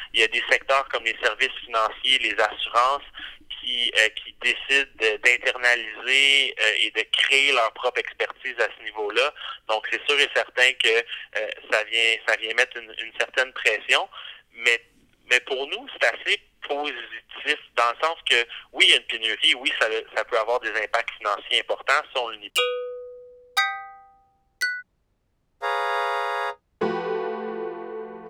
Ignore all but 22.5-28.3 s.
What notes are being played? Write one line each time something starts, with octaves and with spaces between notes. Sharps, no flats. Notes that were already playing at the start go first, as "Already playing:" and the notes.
B4 D#6 D7 D#7 F7 F#7
G5 D#6 G6 B6 C#7
F#6 B6
G#4 B4 C#5 F5 A#5
F3 A3 F#4 G4 B4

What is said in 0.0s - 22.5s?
Il y a des secteurs comme les services financiers, les assurances qui, euh, qui décident d'internaliser euh, et de créer leur propre expertise à ce niveau-là. Donc, c'est sûr et certain que euh, ça vient ça vient mettre une, une, certaine pression, mais mais pour nous, c'est assez positif dans le sens que oui, il y a une pénurie, oui, ça, ça peut avoir des impacts financiers importants, si on ne le nie